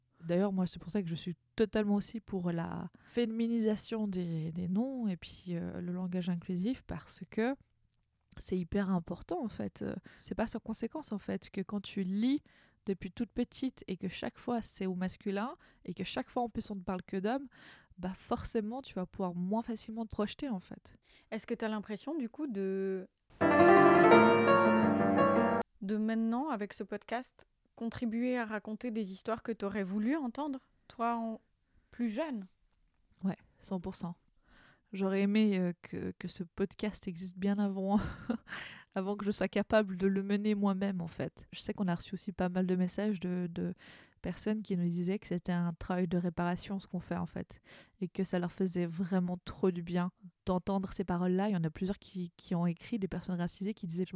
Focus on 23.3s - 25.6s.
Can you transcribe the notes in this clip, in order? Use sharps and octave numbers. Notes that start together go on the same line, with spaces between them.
G2 E4
D4
G2 F4
G4
D3 F4
E4
F3 F4
A4
A2 A#4
A2
F3 C#5
A3
G2
G2
E3 C#5
A#3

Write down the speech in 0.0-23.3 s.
D'ailleurs, moi, c'est pour ça que je suis totalement aussi pour la féminisation des, noms et puis euh, le langage inclusif parce que c'est hyper important en fait. Euh, C'est pas sans conséquence en fait que quand tu lis depuis toute petite et que chaque fois c'est au masculin et que chaque fois en plus on ne parle que d'hommes, bah forcément tu vas pouvoir moins facilement te projeter en fait. Est-ce que tu as l'impression du coup de